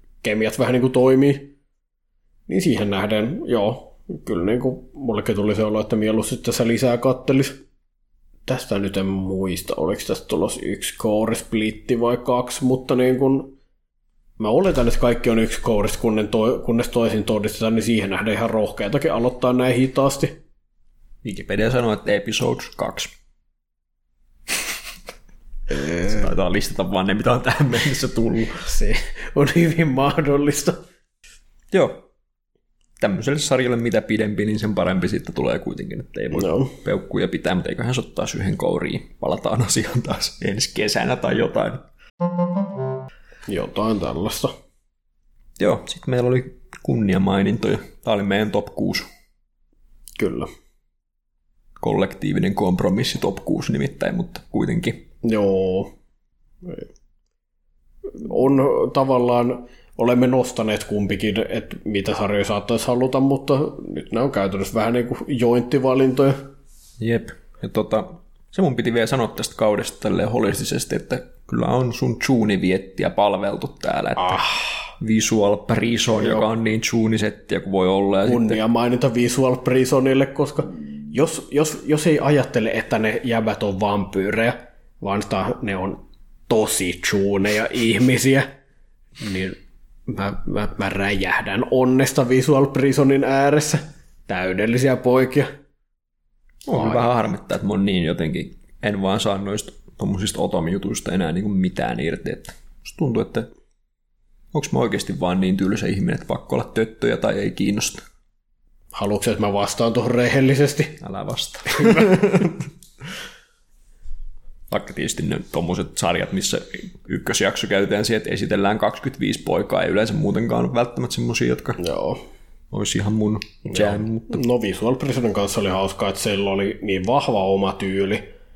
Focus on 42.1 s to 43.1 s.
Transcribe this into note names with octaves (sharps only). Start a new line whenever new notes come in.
F3
F3
G3
C3